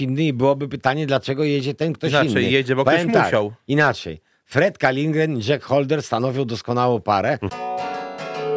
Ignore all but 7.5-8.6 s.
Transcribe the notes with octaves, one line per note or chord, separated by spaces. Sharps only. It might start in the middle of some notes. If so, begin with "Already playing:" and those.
F#3 B3
E3 F#3 G3 A#3 C#4 D4
D4 E4
E3 C#4 F#4 B4 C5 E5
D#3 A3 B3 D#4 G5 A5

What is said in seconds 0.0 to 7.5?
inny i byłoby pytanie, dlaczego jedzie ten ktoś Inaczej, inny. jedzie, bo Powiem ktoś musiał. Inaczej. Fredka Lindgren i Jack Holder stanowią doskonałą parę.